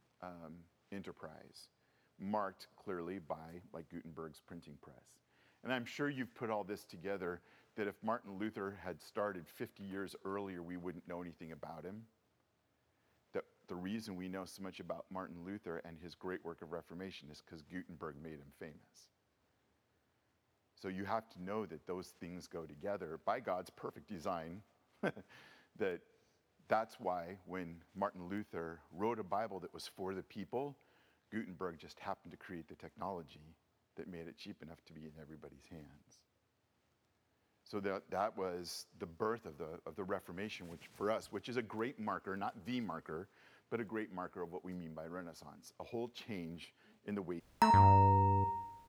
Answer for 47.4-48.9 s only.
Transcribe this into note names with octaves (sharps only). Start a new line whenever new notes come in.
A3 A#5
G2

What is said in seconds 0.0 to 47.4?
um, enterprise, marked clearly by like Gutenberg's printing press. And I'm sure you've put all this together that if Martin Luther had started 50 years earlier, we wouldn't know anything about him. That the reason we know so much about Martin Luther and his great work of Reformation is because Gutenberg made him famous. So you have to know that those things go together by God's perfect design. that that's why when Martin Luther wrote a Bible that was for the people, Gutenberg just happened to create the technology that made it cheap enough to be in everybody's hands. So that, that was the birth of the, of the Reformation, which for us, which is a great marker, not the marker, but a great marker of what we mean by Renaissance, a whole change in the way